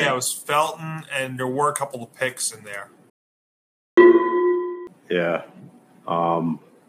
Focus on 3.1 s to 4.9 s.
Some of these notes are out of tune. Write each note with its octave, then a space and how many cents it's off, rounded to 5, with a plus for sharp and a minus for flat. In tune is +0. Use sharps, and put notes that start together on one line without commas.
F4 +30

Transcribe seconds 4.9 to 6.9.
Yeah. Um,